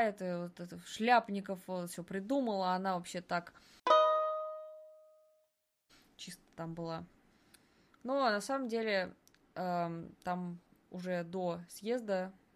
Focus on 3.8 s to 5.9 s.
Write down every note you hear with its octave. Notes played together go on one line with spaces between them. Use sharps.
B4 D#5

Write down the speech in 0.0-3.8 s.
это вот это Шляпников вот, все придумала, она вообще так